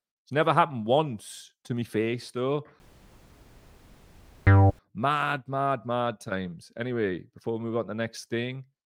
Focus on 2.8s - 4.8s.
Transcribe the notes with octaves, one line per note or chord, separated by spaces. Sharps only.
G2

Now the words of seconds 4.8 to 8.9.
Mad, mad, mad times. Anyway, before we move on to the next thing,